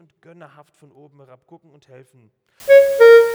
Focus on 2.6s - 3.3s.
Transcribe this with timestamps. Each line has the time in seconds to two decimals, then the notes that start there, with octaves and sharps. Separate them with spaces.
2.69 C#5
3.00 A#4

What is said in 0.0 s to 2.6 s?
und gönnerhaft von oben herab gucken und helfen.